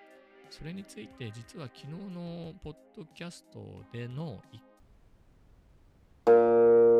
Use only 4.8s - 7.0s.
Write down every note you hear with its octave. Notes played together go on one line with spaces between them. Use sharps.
A#2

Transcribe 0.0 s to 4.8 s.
それについて実は昨日のポッドキャストでの